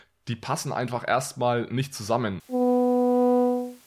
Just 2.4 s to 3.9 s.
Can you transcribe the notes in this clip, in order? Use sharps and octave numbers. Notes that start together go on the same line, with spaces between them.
B3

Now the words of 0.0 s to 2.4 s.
die passen einfach erstmal nicht zusammen.